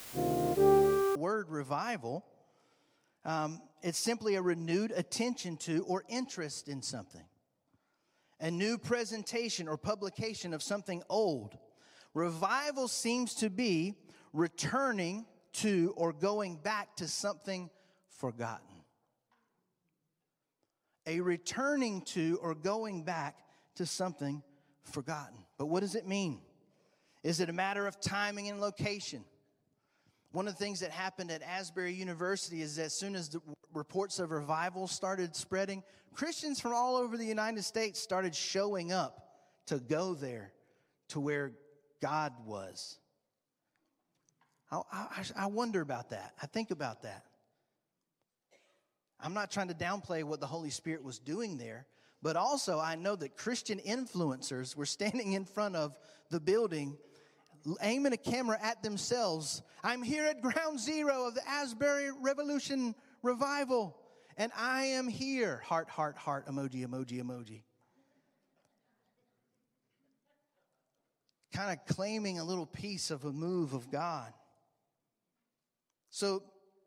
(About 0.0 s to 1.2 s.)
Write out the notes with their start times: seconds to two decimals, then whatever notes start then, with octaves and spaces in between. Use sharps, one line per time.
0.14 D2 C3 D#3 F4
0.55 D2 D3 G4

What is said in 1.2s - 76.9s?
word revival, um, it's simply a renewed attention to or interest in something, a new presentation or publication of something old. Revival seems to be returning to or going back to something forgotten. A returning to or going back to something forgotten. But what does it mean? Is it a matter of timing and location? One of the things that happened at Asbury University is that as soon as the reports of revival started spreading, Christians from all over the United States started showing up to go there to where God was. I, I, I wonder about that. I think about that. I'm not trying to downplay what the Holy Spirit was doing there, but also I know that Christian influencers were standing in front of the building aiming a camera at themselves. I'm here at ground zero of the Asbury Revolution revival, and I am here. Heart, heart, heart, emoji, emoji, emoji. Kind of claiming a little piece of a move of God. So,